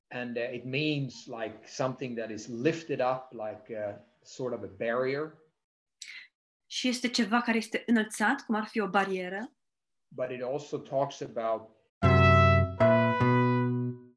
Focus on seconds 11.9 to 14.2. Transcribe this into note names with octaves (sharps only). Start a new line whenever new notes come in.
F#2 C3 E5
A#2 B4 E5
B2